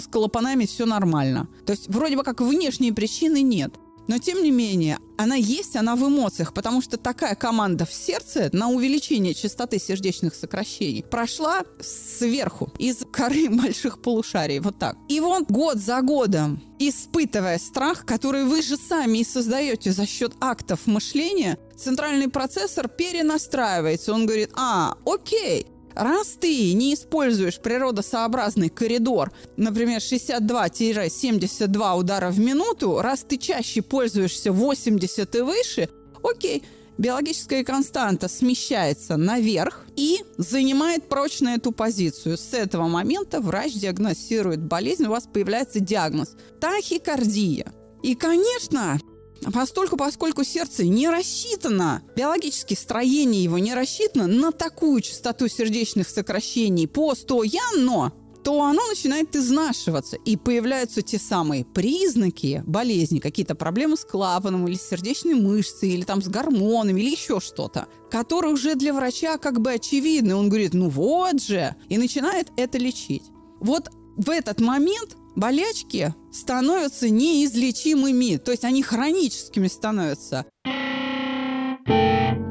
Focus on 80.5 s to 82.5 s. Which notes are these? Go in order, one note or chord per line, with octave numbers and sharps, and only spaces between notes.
C4 C#5
F#1 B2 A3 G5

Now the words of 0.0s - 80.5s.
с клапанами все нормально. То есть вроде бы как внешние причины нет. Но тем не менее, она есть, она в эмоциях, потому что такая команда в сердце на увеличение частоты сердечных сокращений прошла сверху, из коры больших полушарий, вот так. И вот год за годом, испытывая страх, который вы же сами и создаете за счет актов мышления, центральный процессор перенастраивается. Он говорит, а, окей, Раз ты не используешь природосообразный коридор, например, 62-72 удара в минуту, раз ты чаще пользуешься 80 и выше, окей, биологическая константа смещается наверх и занимает прочно эту позицию. С этого момента врач диагностирует болезнь, у вас появляется диагноз– тахикардия. И, конечно, Постольку, поскольку сердце не рассчитано, биологически строение его не рассчитано на такую частоту сердечных сокращений постоянно, то оно начинает изнашиваться, и появляются те самые признаки болезни, какие-то проблемы с клапаном или с сердечной мышцей, или там с гормонами, или еще что-то, которые уже для врача как бы очевидны. Он говорит, ну вот же, и начинает это лечить. Вот в этот момент болячки становятся неизлечимыми, то есть они хроническими становятся.